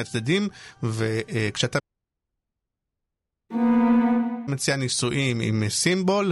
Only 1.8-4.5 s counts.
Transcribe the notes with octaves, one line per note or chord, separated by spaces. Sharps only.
A#3 B3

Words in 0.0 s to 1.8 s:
הצדדים וכשאתה